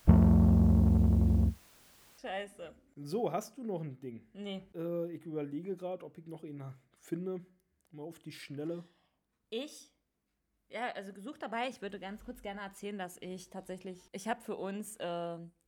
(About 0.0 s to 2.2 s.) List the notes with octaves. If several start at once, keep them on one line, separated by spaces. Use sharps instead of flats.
C#2 F#2 F3 A3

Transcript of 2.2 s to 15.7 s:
Scheiße. So, hast du noch ein Ding? Nee. Äh, ich überlege gerade, ob ich noch ihn finde. Mal auf die Schnelle. Ich, ja, also gesucht dabei, ich würde ganz kurz gerne erzählen, dass ich tatsächlich, ich habe für uns äh,